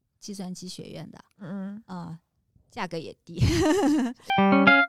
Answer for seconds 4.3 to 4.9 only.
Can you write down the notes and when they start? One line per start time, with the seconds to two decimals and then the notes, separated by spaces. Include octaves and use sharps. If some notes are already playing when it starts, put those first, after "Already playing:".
Already playing: G5
4.38 G3
4.52 C#4
4.67 C#4 F5